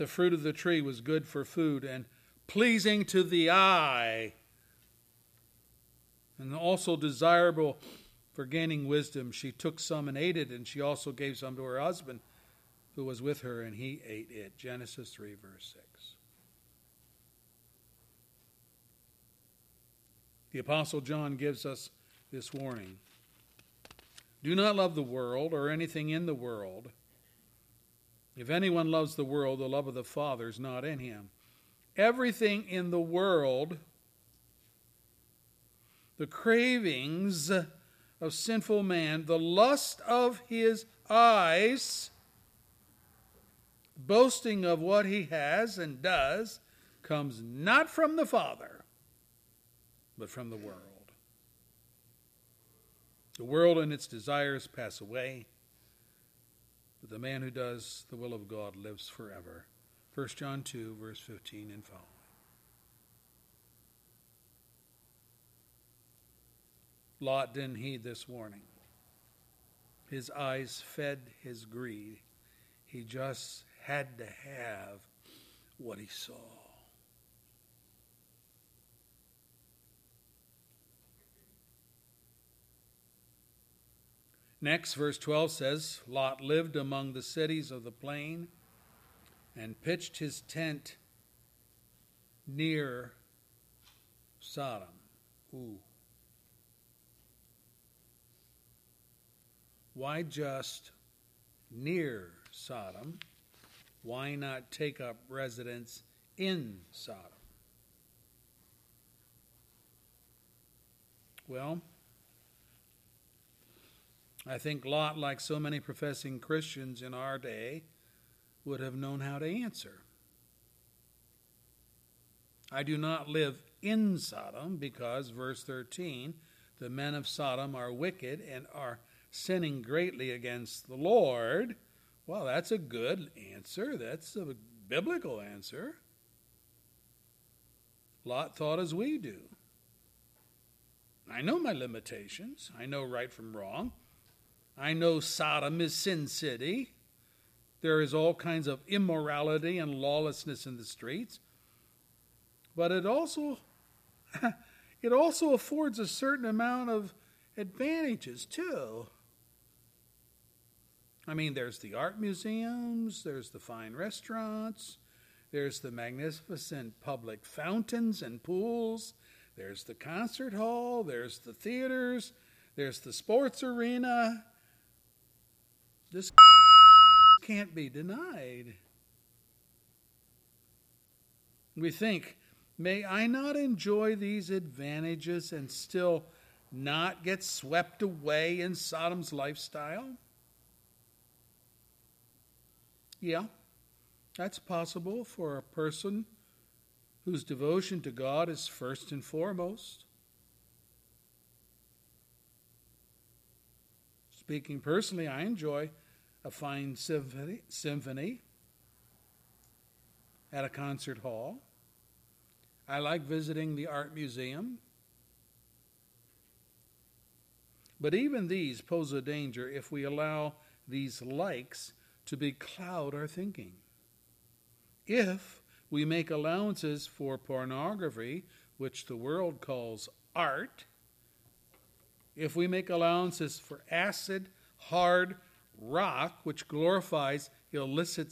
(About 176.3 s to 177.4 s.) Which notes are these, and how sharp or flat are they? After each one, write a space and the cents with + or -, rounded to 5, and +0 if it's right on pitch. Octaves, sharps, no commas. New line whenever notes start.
E6 -30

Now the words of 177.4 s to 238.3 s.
can't be denied. We think, may I not enjoy these advantages and still not get swept away in Sodom's lifestyle? Yeah, that's possible for a person whose devotion to God is first and foremost. Speaking personally, I enjoy a fine symphony, at a concert hall. I like visiting the art museum. But even these pose a danger if we allow these likes to becloud our thinking. If we make allowances for pornography, which the world calls art, if we make allowances for acid, hard rock, which glorifies illicit